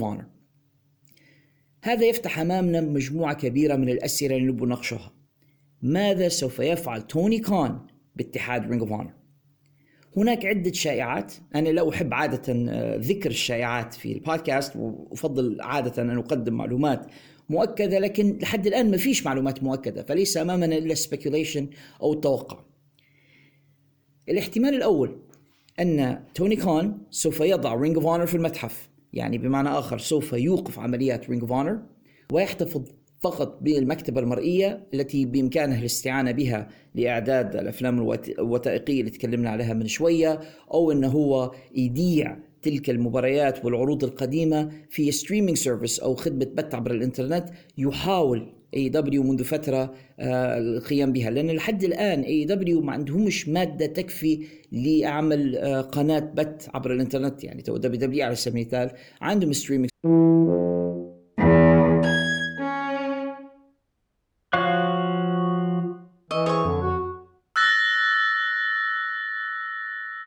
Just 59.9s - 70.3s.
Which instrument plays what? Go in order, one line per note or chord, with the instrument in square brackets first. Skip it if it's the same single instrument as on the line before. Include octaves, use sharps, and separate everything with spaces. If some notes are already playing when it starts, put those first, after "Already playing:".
[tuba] E3
F2
[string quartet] E2
G#6
C#4
[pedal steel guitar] F3 F#4 C#5 F5 F#6
[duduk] E3 [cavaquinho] D#5 [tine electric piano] C#6 E6
[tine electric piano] G#4 C5 D#6 [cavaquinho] C#5 C#6
[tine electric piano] F2 [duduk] D3
[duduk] F#4
[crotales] E6 F#6 A6 A#6